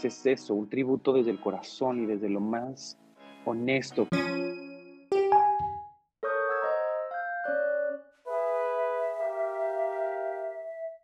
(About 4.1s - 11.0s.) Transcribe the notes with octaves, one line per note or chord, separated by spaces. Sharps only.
F3 C#4 D#7
G4
G#5
A4 A#4 C#5 C#6 D#6 G6
F#5 E6 G#6
C5 D#5 A#5
E6
F5 G6
C#4 C#5 D5 F#6
G#4 B4 E5
G4 A#4 F5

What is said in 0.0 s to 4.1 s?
es eso, un tributo desde el corazón y desde lo más honesto